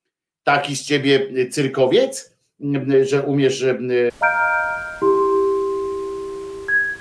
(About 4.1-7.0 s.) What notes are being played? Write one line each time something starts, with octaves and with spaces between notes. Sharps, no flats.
D#5 F5 A#5 F6 G6 D7
E4 G4 C6
G#6